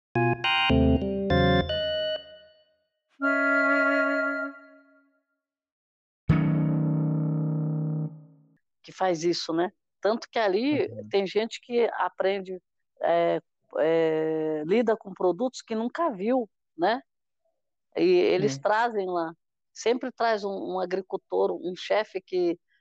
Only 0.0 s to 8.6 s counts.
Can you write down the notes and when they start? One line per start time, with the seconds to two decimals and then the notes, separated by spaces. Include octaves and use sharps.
0.15 B2 F4 G#5
0.44 G5 A#5 C6 D#6 F6 F#6
0.70 D#2 C3 A3 C4
1.02 G3
1.30 E2 C#3 F#3 C5 F5 A6
1.69 D#5 F#6
3.21 C#4 D#5 E5 F6
6.29 D#3 F#3 A3 C#4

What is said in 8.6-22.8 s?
que faz isso, né? Tanto que ali uhum. tem gente que aprende, é, é, lida com produtos que nunca viu, né? E eles trazem lá, sempre traz um, um agricultor, um chefe que